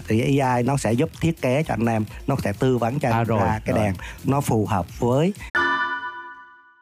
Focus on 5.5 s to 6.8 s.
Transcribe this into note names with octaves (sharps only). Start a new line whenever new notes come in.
B5 D6 F#6 A6